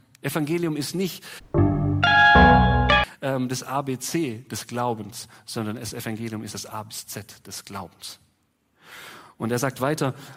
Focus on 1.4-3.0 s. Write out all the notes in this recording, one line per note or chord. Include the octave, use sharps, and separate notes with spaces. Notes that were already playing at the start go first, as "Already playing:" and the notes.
G1 G2
F5 G#5
B1 E2
D5 G#5